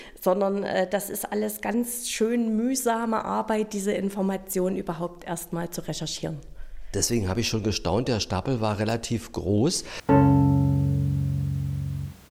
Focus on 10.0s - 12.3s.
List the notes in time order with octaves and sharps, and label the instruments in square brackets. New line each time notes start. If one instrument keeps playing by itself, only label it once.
[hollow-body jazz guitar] C#2 F#2 C#4 A4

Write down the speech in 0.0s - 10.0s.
sondern äh, das ist alles ganz schön mühsame Arbeit, diese Informationen überhaupt erstmal zu recherchieren. Deswegen habe ich schon gestaunt, der Stapel war relativ groß,